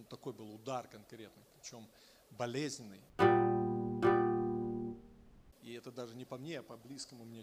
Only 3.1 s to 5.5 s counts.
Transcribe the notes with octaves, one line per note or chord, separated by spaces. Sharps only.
A#2 G3 B3
A#2 G3 B3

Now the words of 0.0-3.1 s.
такой был удар конкретный, причем болезненный.